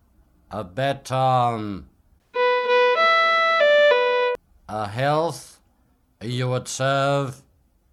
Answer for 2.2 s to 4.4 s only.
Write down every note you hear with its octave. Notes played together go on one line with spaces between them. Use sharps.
B4
B4
E5
D5
B4